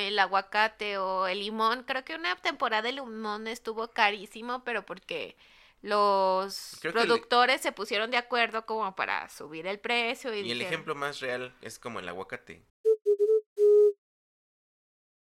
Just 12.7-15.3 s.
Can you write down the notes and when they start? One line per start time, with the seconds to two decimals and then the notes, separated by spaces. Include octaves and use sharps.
12.85 A4
13.06 G#4
13.19 G#4
13.27 A4
13.59 G#4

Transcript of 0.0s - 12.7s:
el aguacate o el limón. Creo que una temporada de limón estuvo carísimo, pero porque los Creo el- productores se pusieron de acuerdo como para subir el precio. Y, Y el ejemplo más real es como el aguacate.